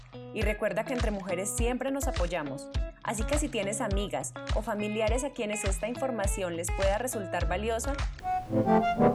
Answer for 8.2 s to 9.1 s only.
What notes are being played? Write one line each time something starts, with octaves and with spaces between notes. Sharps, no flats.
F#4
A2 C3
F3 A3 G4
F5
C3 E3 G3 G#3 A#3 B3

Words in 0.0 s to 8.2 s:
Y recuerda que entre mujeres siempre nos apoyamos. Así que si tienes amigas o familiares a quienes esta información les pueda resultar valiosa,